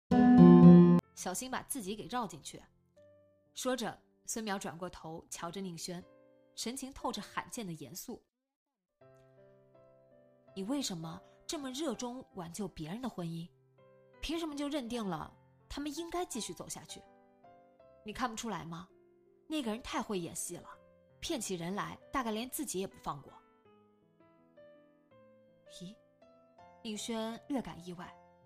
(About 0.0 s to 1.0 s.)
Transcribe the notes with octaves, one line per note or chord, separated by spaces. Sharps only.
G#3 B3
F3
F3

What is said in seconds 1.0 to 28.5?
小心把自己给绕进去。说着，孙淼转过头瞧着宁轩，神情透着罕见的严肃。你为什么？这么热衷挽救别人的婚姻，凭什么就认定了他们应该继续走下去？你看不出来吗？那个人太会演戏了，骗起人来大概连自己也不放过。咦，宁轩略感意外，